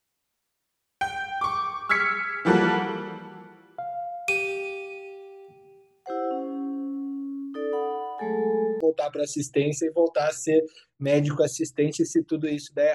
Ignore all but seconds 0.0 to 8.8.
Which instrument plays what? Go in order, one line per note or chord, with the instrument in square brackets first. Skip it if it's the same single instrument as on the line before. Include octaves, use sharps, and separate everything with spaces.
[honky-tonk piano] G5
C#6 D6
E6 F6 G#6 B6 C#7
E3 F3 G3 A#3 F#4 A4
[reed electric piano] F5
[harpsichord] G4 [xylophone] D#7
[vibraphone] E4 G4 C5 F#5
C#4
D#4 A4 D5
F#5 B5
F#3 G#3 A3 G#4 A4 G#5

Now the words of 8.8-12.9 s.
voltar para assistência e voltar a ser médico assistente se tudo isso der